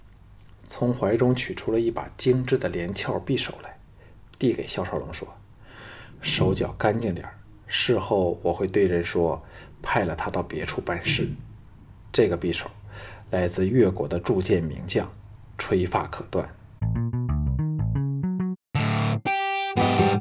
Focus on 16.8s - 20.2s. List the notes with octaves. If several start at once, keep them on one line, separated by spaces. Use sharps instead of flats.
A1
A#2
B2
D2
C2
D#3
A1
C#3
F#3
F#3
A2 D3
G4
G#2 B3 G4 D#5
G3